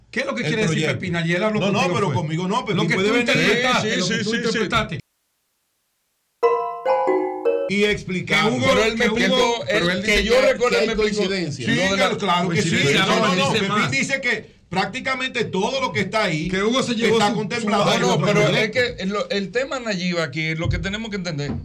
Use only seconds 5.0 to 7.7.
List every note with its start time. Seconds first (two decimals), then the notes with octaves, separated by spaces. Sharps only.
6.43 A#4 F5 B5 C6
6.86 C5 F#5 G#5 A5 B5
7.07 D#4 F#4 G5
7.45 A#4 C#5